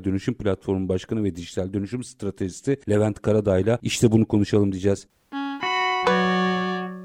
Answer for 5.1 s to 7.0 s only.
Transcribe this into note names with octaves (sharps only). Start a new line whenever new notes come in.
C#4
F#4 B5
F#3 B4 C#5 D5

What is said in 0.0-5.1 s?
Dönüşüm Platformu Başkanı ve Dijital Dönüşüm Stratejisti Levent Karadağ'la işte bunu konuşalım diyeceğiz.